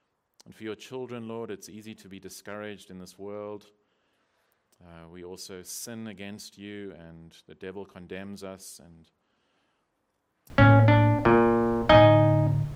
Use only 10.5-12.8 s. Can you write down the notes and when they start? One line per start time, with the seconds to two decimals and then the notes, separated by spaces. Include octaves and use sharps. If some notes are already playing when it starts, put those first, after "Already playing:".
10.58 A2 A#3 C#4
10.88 D4
11.25 A#2 A#3
11.89 A2 D3 D#4 D#5 G#5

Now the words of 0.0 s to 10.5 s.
And for your children, Lord, it's easy to be discouraged in this world. Uh, we also sin against you, and the devil condemns us, and